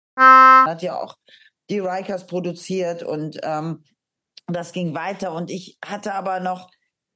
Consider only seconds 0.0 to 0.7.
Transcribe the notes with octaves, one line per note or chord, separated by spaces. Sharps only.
C4